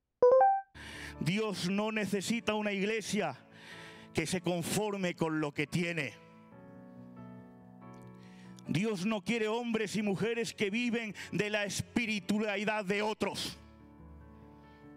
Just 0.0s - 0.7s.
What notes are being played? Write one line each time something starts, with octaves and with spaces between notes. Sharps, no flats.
B4
C5
G5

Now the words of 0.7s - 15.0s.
Dios no necesita una iglesia que se conforme con lo que tiene. Dios no quiere hombres y mujeres que viven de la espiritualidad de otros.